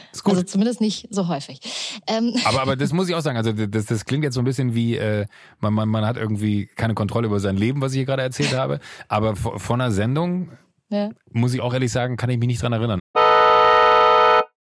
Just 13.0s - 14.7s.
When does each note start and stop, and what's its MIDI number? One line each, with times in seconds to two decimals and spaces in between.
13.16 14.39 69
13.16 14.39 71
13.16 14.39 75
13.16 14.39 78
13.16 14.39 82
13.16 14.39 87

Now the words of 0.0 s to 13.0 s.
Also zumindest nicht so häufig. Ähm. Aber, aber das muss ich auch sagen. Also das, das klingt jetzt so ein bisschen wie, äh, man, man, man hat irgendwie keine Kontrolle über sein Leben, was ich hier gerade erzählt habe. Aber von einer Sendung ja. Muss ich auch ehrlich sagen, kann ich mich nicht dran erinnern.